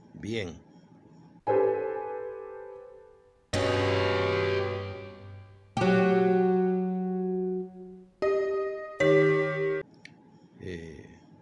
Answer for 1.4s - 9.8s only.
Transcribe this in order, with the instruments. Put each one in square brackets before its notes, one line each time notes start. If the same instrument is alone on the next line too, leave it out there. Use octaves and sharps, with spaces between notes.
[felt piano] G4 A4 B4 C5 G#5
[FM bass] G2 [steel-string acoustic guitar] B2 C#4 [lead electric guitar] G4 D#5
[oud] F#3 G4
[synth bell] G4 [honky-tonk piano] D#5
[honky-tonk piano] D#3 B6 [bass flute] G4 [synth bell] C#5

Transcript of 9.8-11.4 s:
Eh,